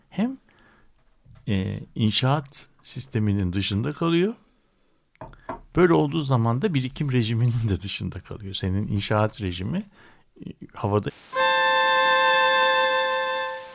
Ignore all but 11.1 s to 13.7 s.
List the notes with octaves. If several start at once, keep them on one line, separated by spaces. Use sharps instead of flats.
C5 A5